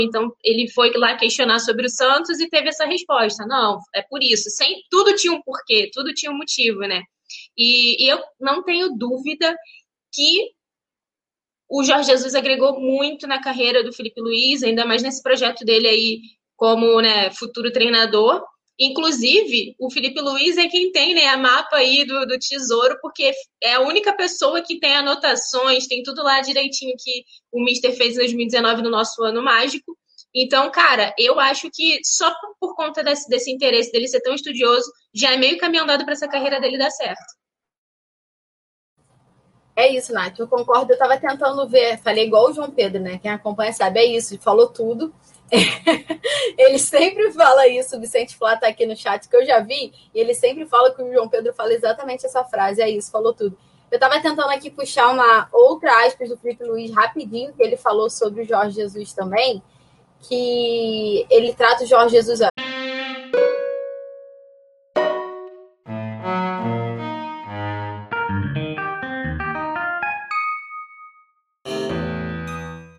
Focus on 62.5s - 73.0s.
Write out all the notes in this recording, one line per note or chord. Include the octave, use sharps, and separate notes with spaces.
C4
B4 C#5
F#4 D#5 B5
A2
F#3
A#2
D#4
G#2
A#4
G2
C#2
D#3
G4
C4
D#2
G4
D#4
F4
G#5
D#6 C#7
C3 D#3 A3
A1 E2
D#6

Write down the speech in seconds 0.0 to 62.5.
Então, ele foi lá questionar sobre o Santos e teve essa resposta. Não, é por isso. Sem, tudo tinha um porquê, tudo tinha um motivo, né? E, e eu não tenho dúvida que o Jorge Jesus agregou muito na carreira do Felipe Luiz, ainda mais nesse projeto dele aí como né, futuro treinador. Inclusive, o Felipe Luiz é quem tem né, a mapa aí do, do Tesouro, porque é a única pessoa que tem anotações, tem tudo lá direitinho que o Mister fez em 2019 no nosso ano mágico. Então, cara, eu acho que só por, conta desse, desse interesse dele ser tão estudioso, já é meio caminho andado para essa carreira dele dar certo. É isso, Nath, eu concordo. Eu estava tentando ver, falei igual o João Pedro, né? Quem acompanha sabe, é isso, falou tudo. ele sempre fala isso, o Vicente Flá está aqui no chat, que eu já vi, e ele sempre fala que o João Pedro fala exatamente essa frase, é isso, falou tudo. Eu estava tentando aqui puxar uma outra aspas do Felipe Luiz rapidinho, que ele falou sobre o Jorge Jesus também, que ele trata o Jorge Jesus.